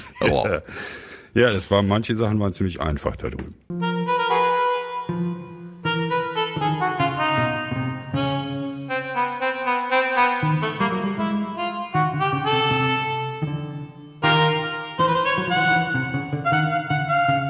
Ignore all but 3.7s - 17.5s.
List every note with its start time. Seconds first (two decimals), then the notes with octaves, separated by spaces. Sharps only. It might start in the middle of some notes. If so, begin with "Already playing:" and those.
Already playing: F3
3.82 A#4
4.07 B4
4.19 A#4
4.30 F#4 G#4 B4
5.09 F3
5.85 E3 A#4
6.10 B4
6.36 A4
6.56 E3
6.61 D#3 G#4
6.81 F#4
6.99 C#3 F4
7.18 D#4
7.38 B2
7.71 B2
7.76 C3
8.13 C#3 C#4
8.90 C4
9.16 B3
9.41 C4
9.66 B3
9.92 C4
10.17 B3
10.43 D#3
10.62 A3
10.80 G3 A#3
10.92 F#3
11.04 G3
11.18 G#3 E4
11.57 F4
11.94 D#3 F#4
12.14 D3
12.20 G4
12.33 C#3
12.46 A4
12.52 C3
12.71 C3
13.42 D#3
13.47 D3
14.23 D#3 F4 G4 A#4
14.99 E3 C5
15.07 B4
15.15 C5
15.25 C#5
15.38 F#3
15.47 F3 F#5
15.57 E3
15.66 F3
15.71 D#3
15.76 E3
15.94 C3
16.14 C#3
16.33 D3
16.45 F5
16.52 D#3 F#5
16.71 F5
16.90 D3 F#5
17.09 F5
17.28 C#3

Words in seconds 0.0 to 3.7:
Wow. Ja, das war, manche Sachen waren ziemlich einfach da drüben.